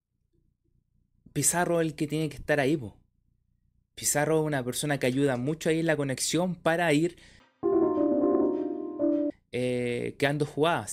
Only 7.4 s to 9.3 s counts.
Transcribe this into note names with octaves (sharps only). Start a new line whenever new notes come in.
F4 G4
E4 F#4
D#4 F4
D4 E4
C4 D4
F4 G4
E4 F#4
D#4 F4
D4 E4